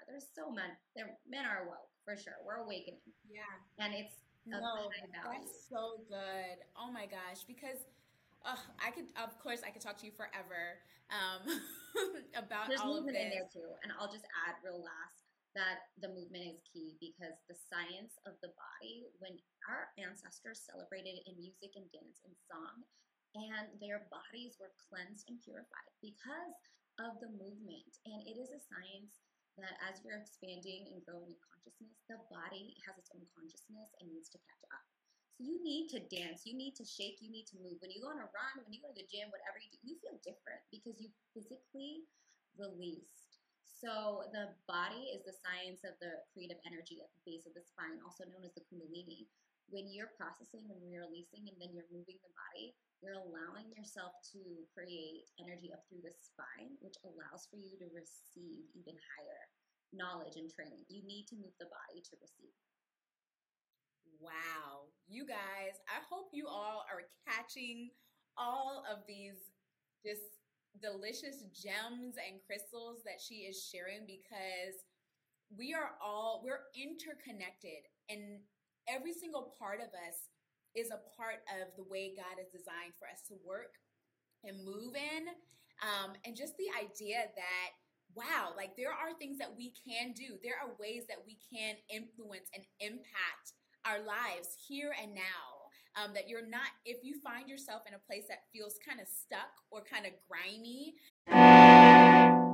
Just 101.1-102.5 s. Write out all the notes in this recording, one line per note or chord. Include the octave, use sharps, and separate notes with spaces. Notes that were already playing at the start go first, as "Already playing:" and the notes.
F3 B3 D4 F#4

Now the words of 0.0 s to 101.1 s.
There's so many. There, men are woke for sure. We're awakening. Yeah. And it's no, that's so good. Oh my gosh, because uh, I could, of course, I could talk to you forever um, about There's all of this. in there too, and I'll just add real last that the movement is key because the science of the body, when our ancestors celebrated in music and dance and song, and their bodies were cleansed and purified because of the movement. And it is a science that as you're expanding and growing in consciousness, the body has its own consciousness and needs to catch up. So you need to dance, you need to shake, you need to move. When you go on a run, when you go to the gym, whatever you do, you feel different because you physically released so the body is the science of the creative energy at the base of the spine, also known as the kundalini. When you're processing and releasing and then you're moving the body, you're allowing yourself to create energy up through the spine, which allows for you to receive even higher knowledge and training. You need to move the body to receive. Wow. You guys, I hope you all are catching all of these just delicious gems and crystals that she is sharing because we are all we're interconnected and every single part of us is a part of the way God has designed for us to work and move in um, and just the idea that wow like there are things that we can do there are ways that we can influence and impact our lives here and now. Um, that you're not, if you find yourself in a place that feels kind of stuck or kind of grimy,